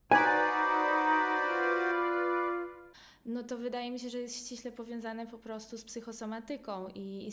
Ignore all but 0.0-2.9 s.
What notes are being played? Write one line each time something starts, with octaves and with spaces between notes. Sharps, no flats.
D#4 F#4 B4 C5 D5 G#5
F4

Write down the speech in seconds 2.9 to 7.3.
no to wydaje mi się, że jest ściśle powiązane po prostu z psychosomatyką i, i